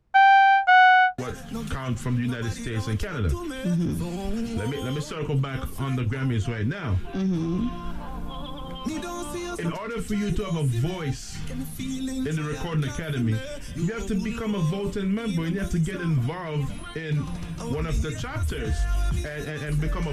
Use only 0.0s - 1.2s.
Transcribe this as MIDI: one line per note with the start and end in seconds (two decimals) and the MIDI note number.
0.15 0.61 79
0.68 1.08 78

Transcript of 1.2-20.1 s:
what count from the United States and Canada. Mm-hmm. Let me let me circle back on the Grammys right now. Mm-hmm. In order for you to have a voice in the Recording Academy, you have to become a voting member and you have to get involved in one of the chapters and, and, and become a